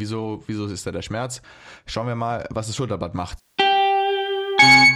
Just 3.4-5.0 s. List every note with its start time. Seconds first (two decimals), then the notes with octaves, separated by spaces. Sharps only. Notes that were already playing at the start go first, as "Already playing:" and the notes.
3.59 G4
4.59 C3 G#5 C#7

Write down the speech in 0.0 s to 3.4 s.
Wieso, wieso ist da der Schmerz? Schauen wir mal, was das Schulterblatt macht.